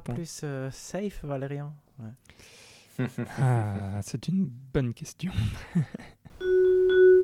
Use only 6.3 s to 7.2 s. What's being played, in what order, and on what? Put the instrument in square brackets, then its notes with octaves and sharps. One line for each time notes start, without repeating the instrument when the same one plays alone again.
[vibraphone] F#4
F#4
F#4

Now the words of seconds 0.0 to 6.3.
plus euh, safe, Valérian? Ah, C'est une bonne question.